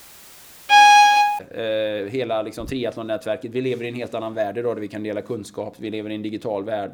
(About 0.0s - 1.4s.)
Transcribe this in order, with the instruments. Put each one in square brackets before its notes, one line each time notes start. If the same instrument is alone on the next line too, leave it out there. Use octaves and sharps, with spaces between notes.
[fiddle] G#5